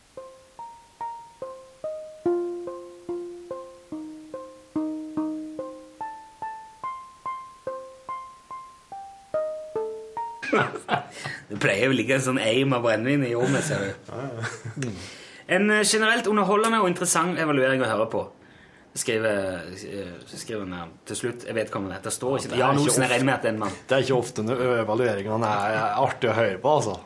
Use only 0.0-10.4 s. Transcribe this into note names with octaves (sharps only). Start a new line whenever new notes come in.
C5
A#5
A#5
C5
D#5
F4
C5
F4
C5
D#4
C5
D#4
D#4
C5
A5
A5
C6
C6
C5
C6
C6
G5
D#5
A4
A#5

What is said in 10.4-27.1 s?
Det pleier jo å ligge en sånn eim av brennevin i rommet, ser du. En eh, generelt underholdende og interessant evaluering å høre på. Skriver, eh, skriver han her til slutt. Jeg vet hva det heter. Det står ikke Det er Jan ikke Olsen med at det er en mann. Det er ikke ofte når evalueringene er artig å høre på, altså.